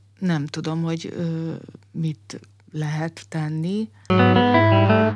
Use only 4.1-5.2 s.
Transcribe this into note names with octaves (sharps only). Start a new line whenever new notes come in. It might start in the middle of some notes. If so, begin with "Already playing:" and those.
Already playing: G#2 F#3
B3
B3
E4
G3
A3